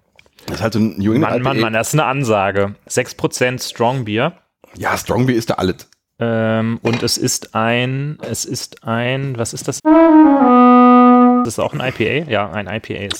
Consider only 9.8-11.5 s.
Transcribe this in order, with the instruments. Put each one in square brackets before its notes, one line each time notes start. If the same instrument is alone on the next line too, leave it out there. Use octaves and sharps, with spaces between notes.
[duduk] D#4
E4
D#4
C#4
C#4
B3